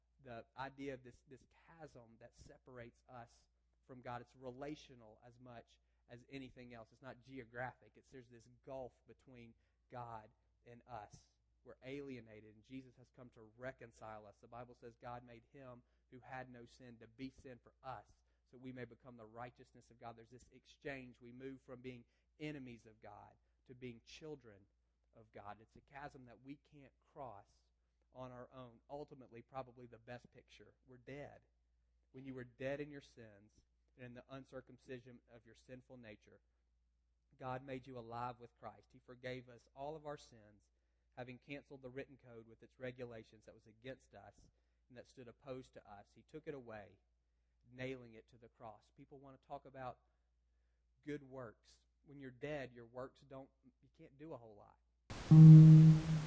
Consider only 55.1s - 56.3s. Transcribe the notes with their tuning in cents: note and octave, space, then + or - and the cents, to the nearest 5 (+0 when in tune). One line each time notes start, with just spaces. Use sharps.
D#3 +20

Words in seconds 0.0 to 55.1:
the idea of this, this chasm that separates us from God. It's relational as much as anything else. It's not geographic. It's there's this gulf between God and us. We're alienated, and Jesus has come to reconcile us. The Bible says God made him who had no sin to be sin for us, so we may become the righteousness of God. There's this exchange. We move from being enemies of God to being children of God. It's a chasm that we can't cross on our own. Ultimately, probably the best picture. We're dead. When you were dead in your sins and in the uncircumcision of your sinful nature, God made you alive with Christ. He forgave us all of our sins, having canceled the written code with its regulations that was against us and that stood opposed to us. He took it away, nailing it to the cross. People want to talk about good works when you're dead, your works don't, you can't do a whole lot.